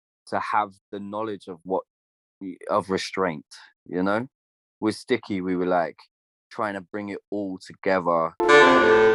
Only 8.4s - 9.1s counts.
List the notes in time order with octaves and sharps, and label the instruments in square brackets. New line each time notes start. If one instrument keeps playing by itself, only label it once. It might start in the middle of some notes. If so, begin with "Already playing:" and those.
Already playing: [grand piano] F4 A4
[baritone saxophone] D3
C3
A2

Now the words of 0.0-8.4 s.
to have the knowledge of what of restraint. You know, with Sticky, we were like trying to bring it all together,